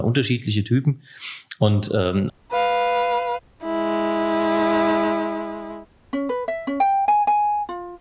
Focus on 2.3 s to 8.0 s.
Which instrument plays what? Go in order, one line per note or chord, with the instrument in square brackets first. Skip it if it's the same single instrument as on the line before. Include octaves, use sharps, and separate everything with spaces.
[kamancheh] B4 F5
G#3 E4
[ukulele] C#4
B4
E5
C#4
G5
G#5
G#5
F4